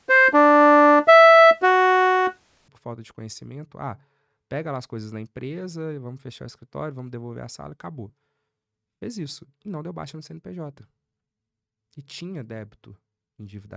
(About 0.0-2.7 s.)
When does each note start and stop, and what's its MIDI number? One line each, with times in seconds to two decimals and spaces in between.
0.09 0.28 72
0.34 0.99 62
1.08 1.50 76
1.62 2.26 66